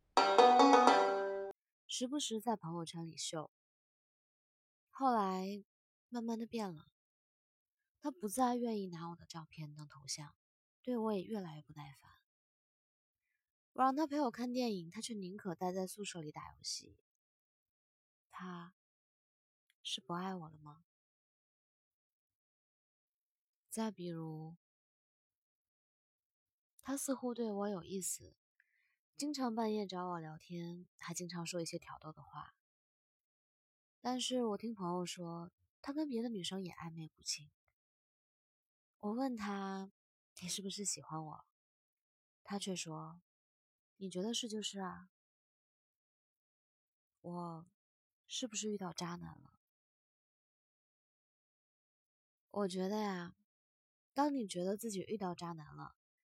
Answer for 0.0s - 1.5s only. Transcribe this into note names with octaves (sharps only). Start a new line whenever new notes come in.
G3
B3
C#4
B3
G3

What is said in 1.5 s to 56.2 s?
时不时在朋友圈里秀。后来慢慢的变了，他不再愿意拿我的照片当头像，对我也越来越不耐烦。我让他陪我看电影，他却宁可待在宿舍里打游戏。他。是不爱我了吗？再比如，他似乎对我有意思，经常半夜找我聊天，还经常说一些挑逗的话。但是我听朋友说，他跟别的女生也暧昧不清。我问他：“你是不是喜欢我？”他却说：“你觉得是就是啊。”我是不是遇到渣男了？我觉得呀，当你觉得自己遇到渣男了，